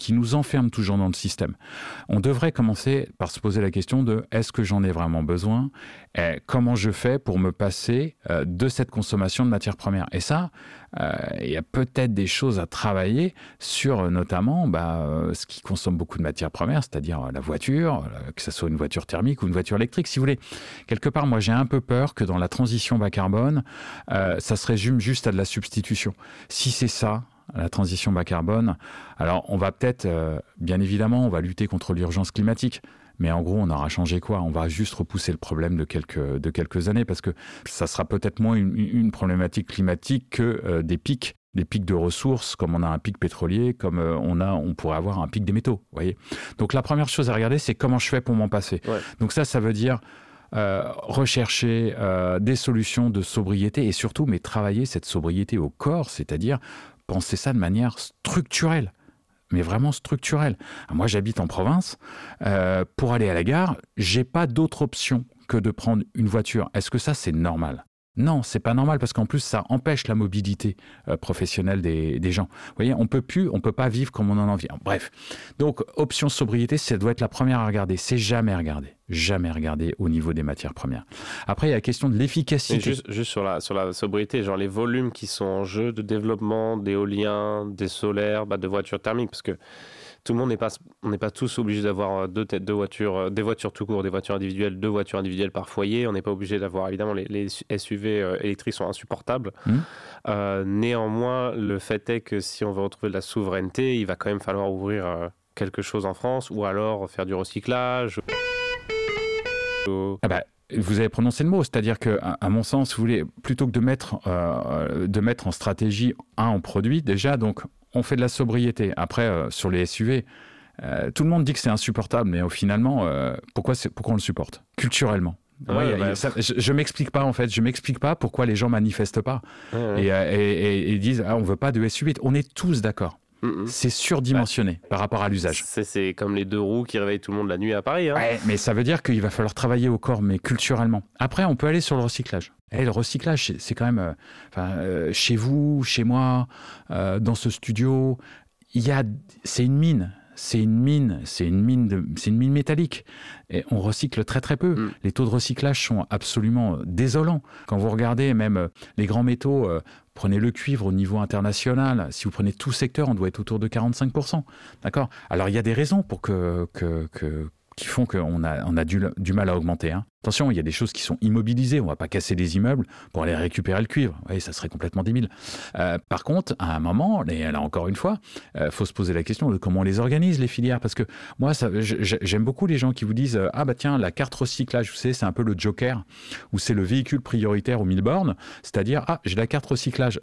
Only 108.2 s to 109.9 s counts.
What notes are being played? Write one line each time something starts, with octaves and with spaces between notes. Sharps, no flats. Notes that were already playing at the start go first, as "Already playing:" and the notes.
A4
B4
A4
G#4
A4
B4